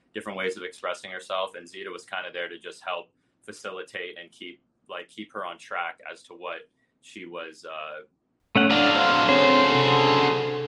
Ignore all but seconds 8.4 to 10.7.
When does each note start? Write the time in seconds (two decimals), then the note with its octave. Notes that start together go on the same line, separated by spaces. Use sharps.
8.56 A3 C#4 F#5
8.71 D3 F#3 D4 F5
8.96 F2 C5
9.29 C4 C#4 G#4 C5 C#5
9.71 C3 A4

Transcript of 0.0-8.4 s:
different ways of expressing herself, and Zeta was kind of there to just help facilitate and keep like keep her on track as to what she was uh,